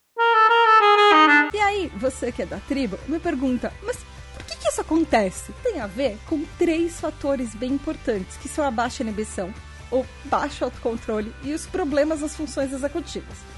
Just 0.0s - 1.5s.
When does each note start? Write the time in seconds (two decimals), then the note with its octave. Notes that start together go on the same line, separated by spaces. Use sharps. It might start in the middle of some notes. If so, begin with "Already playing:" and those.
0.19 A#4
0.34 A4
0.50 A#4
0.66 A4
0.81 G#4
0.97 G#4
1.12 D#4
1.27 D4